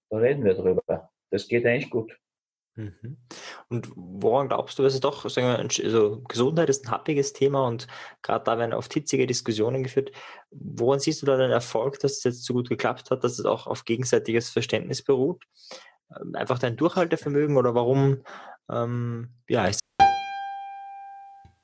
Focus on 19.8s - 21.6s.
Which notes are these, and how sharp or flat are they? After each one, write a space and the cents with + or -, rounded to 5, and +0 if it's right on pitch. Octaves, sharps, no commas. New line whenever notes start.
G5 +15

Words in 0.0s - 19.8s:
Da reden wir drüber. Das geht eigentlich gut. Mhm. Und woran glaubst du, dass es doch, sagen wir, also Gesundheit ist ein happiges Thema und gerade da werden oft hitzige Diskussionen geführt. Woran siehst du da den Erfolg, dass es jetzt so gut geklappt hat, dass es auch auf gegenseitiges Verständnis beruht? Ähm, einfach dein Durchhaltevermögen oder warum ähm, ja, ist